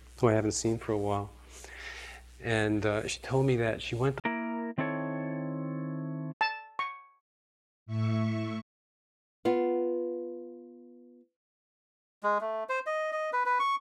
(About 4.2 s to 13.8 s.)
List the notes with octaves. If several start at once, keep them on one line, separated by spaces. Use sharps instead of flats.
A#3 E4 A#4
D#3 C4 E4 A4 C#5
A5
C#6
A2 E5 C#6
B3 F4
G#3
A3
C5
D#5
D#5
B4
B4
C#6